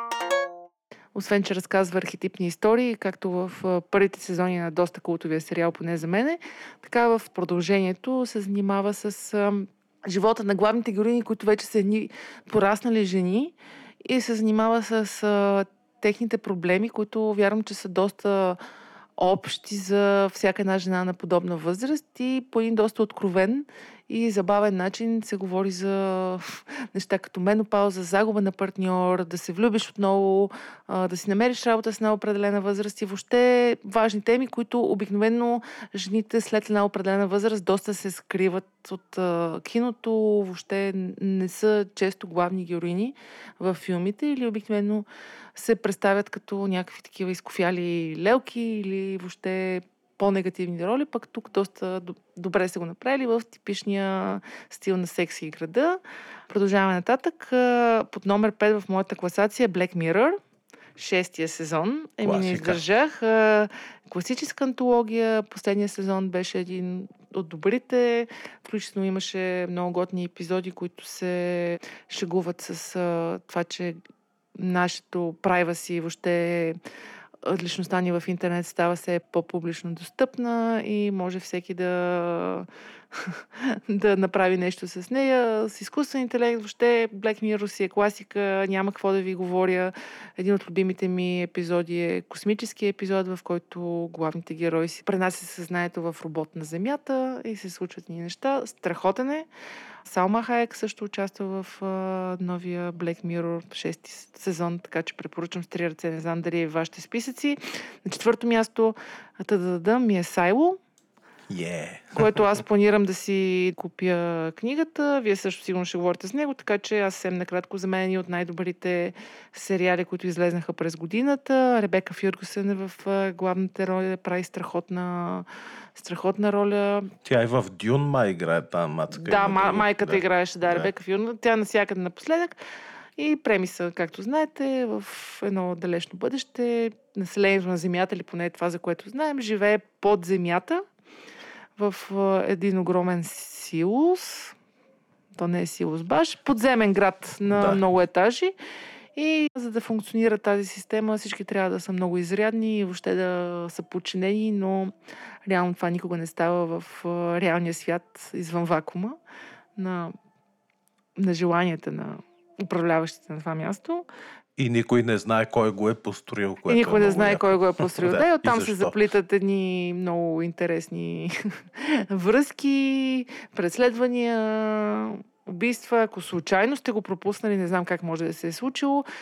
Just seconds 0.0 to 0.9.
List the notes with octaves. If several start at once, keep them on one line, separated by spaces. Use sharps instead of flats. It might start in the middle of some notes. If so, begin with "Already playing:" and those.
Already playing: A#3
A#4
F3
C#5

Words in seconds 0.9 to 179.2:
освен, че разказва архетипни истории, както в първите сезони на доста култовия сериал, поне за мене, така в продължението се занимава с живота на главните героини, които вече са едни пораснали жени и се занимава с а, техните проблеми, които вярвам, че са доста общи за всяка една жена на подобна възраст и по един доста откровен и забавен начин се говори за неща като менопауза, загуба на партньор, да се влюбиш отново, да си намериш работа с една определена възраст и въобще важни теми, които обикновено жените след една определена възраст доста се скриват от киното, въобще не са често главни героини в филмите или обикновено се представят като някакви такива изкофяли лелки или въобще по-негативни роли, пък тук доста добре са го направили в типичния стил на секси и града. Продължаваме нататък. Под номер 5 в моята класация е Black Mirror, шестия сезон. Еми не издържах. Класическа антология. Последния сезон беше един от добрите. Включително имаше много готни епизоди, които се шегуват с това, че нашето privacy, въобще а, личността ни в интернет става все по-публично достъпна и може всеки да, да направи нещо с нея. С изкуствен интелект, въобще Black Mirror си е класика, няма какво да ви говоря. Един от любимите ми епизоди е космически епизод, в който главните герои си пренасят съзнанието в робот на Земята и се случват ни неща. Страхотен е. Салма Хайек също участва в а, новия Black Mirror 6 сезон, така че препоръчвам с три ръце. Не знам дали е вашите списъци. На четвърто място тъдадъда ми е Сайло, Е. което аз планирам да си купя книгата. Вие също сигурно ще говорите с него, така че аз съвсем накратко за мен е един от най-добрите сериали, които излезнаха през годината. Ребека Фюргусен е в главната роля, прави страхотна, страхотна роля. Тя и в Дюн май играе там мацка. Да, ма, майката Да. играеше, да, Да. Ребека Фюрна. Тя навсякъде напоследък. И премиса, както знаете, в едно далечно бъдеще, населението на Земята, или поне това, за което знаем, живее под Земята в един огромен силус. То не е Силос Баш. Подземен град на Да. много етажи. И за да функционира тази система, всички трябва да са много изрядни и въобще да са подчинени, но реално това никога не става в реалния свят, извън вакуума, на, на желанията на управляващите на това място. И никой не знае кой го е построил. И Което никой е не знае яко. кой го е построил. Да, да, и и оттам се защо. заплитат едни много интересни връзки, преследвания, убийства. Ако случайно сте го пропуснали, не знам как може да се е случило.